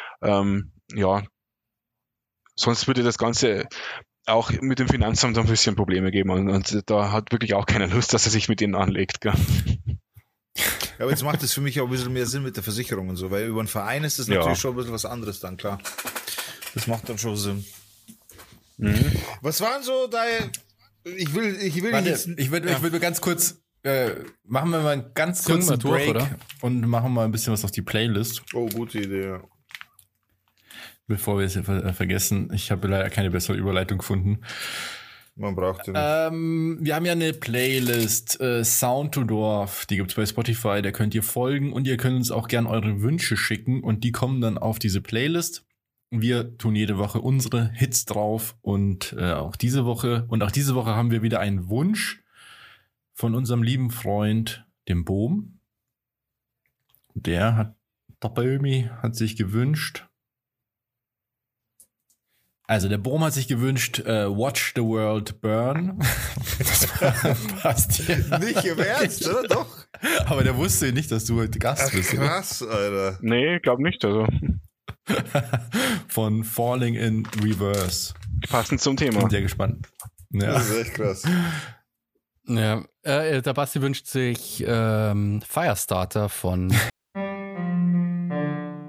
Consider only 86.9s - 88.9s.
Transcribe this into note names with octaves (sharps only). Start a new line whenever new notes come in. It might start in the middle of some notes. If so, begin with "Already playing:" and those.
G3
F3
F3
D3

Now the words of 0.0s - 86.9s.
ähm, ja, sonst würde das Ganze auch mit dem Finanzamt ein bisschen Probleme geben und, und da hat wirklich auch keiner Lust, dass er sich mit ihnen anlegt. Gell. Ja, aber jetzt macht es für mich auch ein bisschen mehr Sinn mit der Versicherung und so, weil über einen Verein ist das natürlich ja. schon ein bisschen was anderes dann, klar. Das macht dann schon Sinn. Mhm. Was waren so deine, ich will, ich will Warte, jetzt, ich würde, ja. ich würde ganz kurz, äh, machen wir mal einen ganz kurzen Break durch, und machen mal ein bisschen was auf die Playlist. Oh, gute Idee, ja. Bevor wir es vergessen, ich habe leider keine bessere Überleitung gefunden. Man braucht den. Ähm, wir haben ja eine Playlist, äh, Sound to Dorf, die gibt's bei Spotify, da könnt ihr folgen und ihr könnt uns auch gern eure Wünsche schicken und die kommen dann auf diese Playlist. Wir tun jede Woche unsere Hits drauf und äh, auch diese Woche und auch diese Woche haben wir wieder einen Wunsch von unserem lieben Freund, dem Bohm. Der hat, der Bömi hat sich gewünscht, also der Bohm hat sich gewünscht, äh, Watch the World Burn. das passt hier. Nicht im Ernst, oder? Doch. Aber der wusste nicht, dass du heute Gast bist. Ach, krass, oder? Alter. Nee, glaub nicht. Also. Von Falling in Reverse. Passend zum Thema. Bin sehr gespannt. Ja. Das ist echt krass. Ja, äh, der Basti wünscht sich ähm, Firestarter von